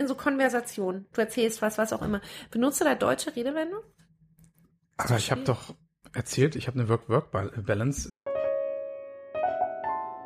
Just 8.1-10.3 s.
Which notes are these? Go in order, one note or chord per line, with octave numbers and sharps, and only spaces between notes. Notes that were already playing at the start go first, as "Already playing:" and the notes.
C#5
D#5
C#5
D#5
F#5
E5
F#5
A5
C6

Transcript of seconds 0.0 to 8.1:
in so Konversationen. Du erzählst was, was auch immer. Benutzt du da deutsche Redewendung? aber ich habe doch erzählt, ich habe eine Work-Work-Balance.